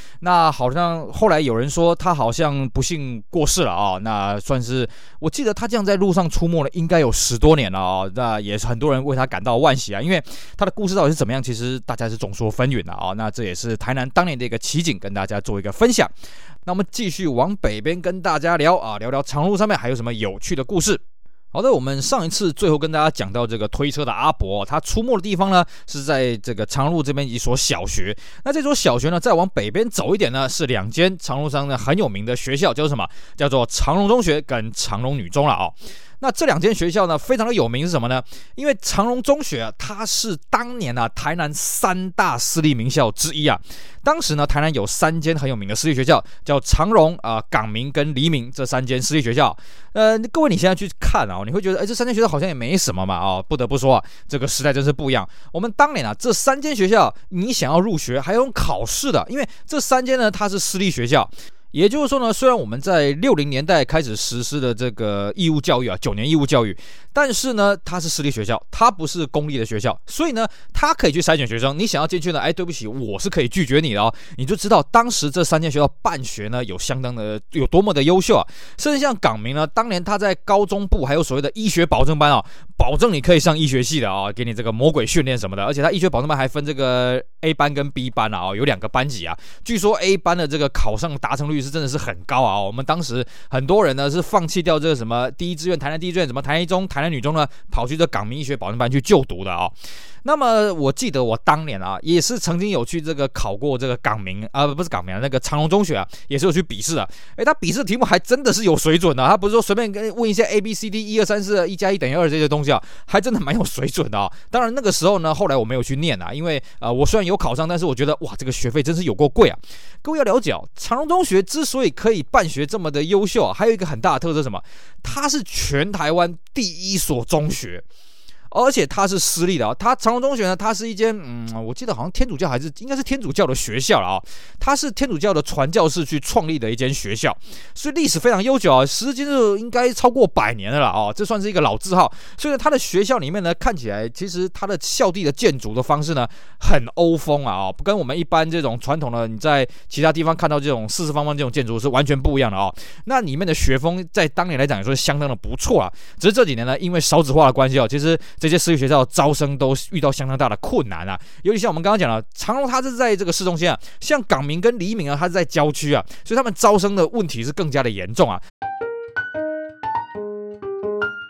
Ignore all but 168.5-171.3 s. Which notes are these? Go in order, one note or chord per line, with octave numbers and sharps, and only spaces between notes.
G5
A#4
F#6
D#4
A5
A#5
G#3
G4
G#3
F6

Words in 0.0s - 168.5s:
那好像后来有人说他好像不幸过世了啊、那算是我记得他这样在路上出没了，应该有十多年了啊、那也是很多人为他感到惋惜啊，因为他的故事到底是怎么样，其实大家是众说纷纭的啊。那这也是台南当年的一个奇景，跟大家做一个分享。那我们继续往北边跟大家聊啊，聊聊长路上面还有什么有趣的故事。好的，我们上一次最后跟大家讲到这个推车的阿伯，他出没的地方呢是在这个长路这边一所小学。那这所小学呢，再往北边走一点呢，是两间长路上呢很有名的学校，叫做什么？叫做长荣中学跟长荣女中了啊、那这两间学校呢，非常的有名是什么呢？因为长荣中学啊，它是当年啊台南三大私立名校之一啊。当时呢，台南有三间很有名的私立学校，叫长荣啊、港明跟黎明这三间私立学校。呃，各位你现在去看啊，你会觉得，哎，这三间学校好像也没什么嘛啊。不得不说啊，这个时代真是不一样。我们当年啊，这三间学校你想要入学还要用考试的，因为这三间呢，它是私立学校。也就是说呢，虽然我们在六零年代开始实施的这个义务教育啊，九年义务教育，但是呢，它是私立学校，它不是公立的学校，所以呢，它可以去筛选学生。你想要进去呢，哎，对不起，我是可以拒绝你的哦。你就知道当时这三间学校办学呢，有相当的有多么的优秀啊。甚至像港明呢，当年他在高中部还有所谓的医学保证班啊，保证你可以上医学系的啊，给你这个魔鬼训练什么的。而且他医学保证班还分这个 A 班跟 B 班啊，有两个班级啊。据说 A 班的这个考上达成率。是真的是很高啊！我们当时很多人呢是放弃掉这个什么第一志愿，台南第一志愿，什么台南一中、台南女中呢，跑去这港明医学保证班去就读的啊。那么我记得我当年啊，也是曾经有去这个考过这个港明啊，不是港明啊，那个长荣中学啊，也是有去笔试啊。诶，他笔试题目还真的是有水准的，他不是说随便跟问一些 A B C D 一二三四一加一等于二这些东西啊，还真的蛮有水准的啊。当然那个时候呢，后来我没有去念啊，因为呃，我虽然有考上，但是我觉得哇，这个学费真是有够贵啊。各位要了解哦，长荣中学之所以可以办学这么的优秀啊，还有一个很大的特色什么？它是全台湾第一所中学。而且它是私立的啊，它长荣中学呢，它是一间嗯，我记得好像天主教还是应该是天主教的学校了啊，它是天主教的传教士去创立的一间学校，所以历史非常悠久啊，时间是应该超过百年的了啊，这算是一个老字号。所以呢，它的学校里面呢，看起来其实它的校地的建筑的方式呢，很欧风啊啊，不跟我们一般这种传统的你在其他地方看到这种四四方方这种建筑是完全不一样的啊。那里面的学风在当年来讲也说是相当的不错啊，只是这几年呢，因为少子化的关系啊，其实。这些私立学校招生都遇到相当大的困难啊，尤其像我们刚刚讲了，长隆它是在这个市中心啊，像港明跟黎明啊，它是在郊区啊，所以他们招生的问题是更加的严重啊。